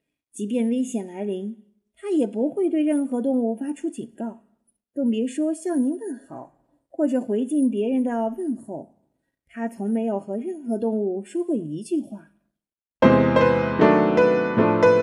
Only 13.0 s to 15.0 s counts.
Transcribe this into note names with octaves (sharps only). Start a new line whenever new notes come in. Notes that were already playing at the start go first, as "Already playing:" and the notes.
E2 C3 E3 G#3 C5
C5
B4
D#3 F#3 A3 D4
B4
A2 F3 A3 D4
B4